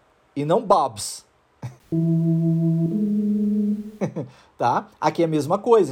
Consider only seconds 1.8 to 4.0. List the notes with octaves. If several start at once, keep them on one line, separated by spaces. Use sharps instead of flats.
E3 E4
G#3 A3